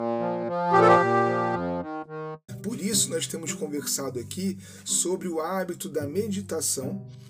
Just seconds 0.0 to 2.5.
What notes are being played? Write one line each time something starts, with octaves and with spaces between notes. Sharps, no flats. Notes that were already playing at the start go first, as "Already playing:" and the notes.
Already playing: A#2
F3
F3
A#2 G4
A4
G4
A#2
F3
F2
D#3
D#3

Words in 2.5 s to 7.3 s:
Por isso nós temos conversado aqui sobre o hábito da meditação